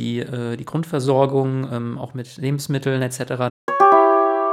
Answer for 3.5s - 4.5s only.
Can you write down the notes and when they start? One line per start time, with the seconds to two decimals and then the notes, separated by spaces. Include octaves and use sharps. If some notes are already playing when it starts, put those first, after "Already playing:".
3.68 C#5
3.80 G4
3.92 E4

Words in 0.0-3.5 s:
die, äh, die Grundversorgung ähm, auch mit Lebensmitteln etc.